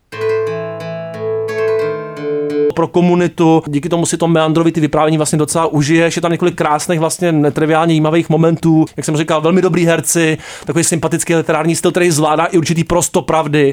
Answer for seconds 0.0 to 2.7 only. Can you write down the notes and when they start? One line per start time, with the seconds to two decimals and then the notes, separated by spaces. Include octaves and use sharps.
0.12 A2 C5
0.21 B4
0.29 C5
0.47 E3
0.80 E3
1.14 A2
1.48 A3 C#5
1.58 C5
1.68 B4
1.79 D#3 C5
2.17 D3
2.50 D3